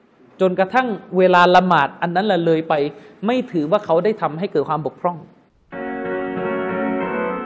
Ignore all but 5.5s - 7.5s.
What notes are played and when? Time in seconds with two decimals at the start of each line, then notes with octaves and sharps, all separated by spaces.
5.72 F#3 A#3 C#4 F#4
6.05 F#3 A#3 C#4 F#4
6.36 F#3 A3 C#4 F#4 A#4
6.69 F#3 A3 C#4 F#4 A#4
7.00 B3 E4 A4 C5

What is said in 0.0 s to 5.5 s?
จนกระทั่งเวลาละหมาดอันนั้นละเลยไปไม่ถือว่าเขาได้ทำให้เกิดความบกพร่อง